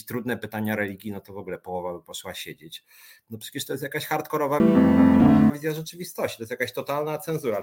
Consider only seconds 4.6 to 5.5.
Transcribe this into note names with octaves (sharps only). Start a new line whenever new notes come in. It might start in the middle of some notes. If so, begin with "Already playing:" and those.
Already playing: E3 G3 A3
F2
F2
D3 A#3
A3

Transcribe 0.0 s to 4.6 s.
trudne pytania religii, no to w ogóle połowa by poszła siedzieć. No przecież to jest jakaś hardkorowa